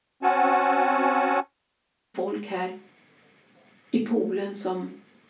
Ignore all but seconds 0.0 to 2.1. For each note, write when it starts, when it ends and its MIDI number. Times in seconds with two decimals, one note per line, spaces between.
0.23 1.40 60
0.23 1.40 61
0.23 1.40 66
0.23 1.40 78
0.23 1.40 80
0.23 1.40 81